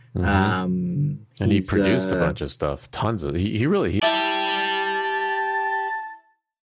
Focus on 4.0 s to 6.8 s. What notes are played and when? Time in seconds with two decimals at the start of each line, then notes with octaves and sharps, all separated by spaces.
4.02 E4 G4 D5 A5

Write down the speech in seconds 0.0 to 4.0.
Mhm. Um, and he produced a uh, bunch of stuff tons of he, he really he